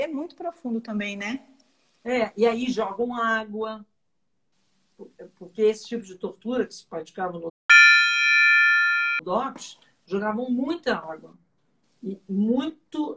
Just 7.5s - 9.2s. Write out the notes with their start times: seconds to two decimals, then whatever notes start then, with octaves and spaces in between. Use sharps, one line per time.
7.70 F6 A6 D7 D#7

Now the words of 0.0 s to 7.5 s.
é muito profundo também, né? É, e aí jogam água. Porque esse tipo de tortura que se praticava no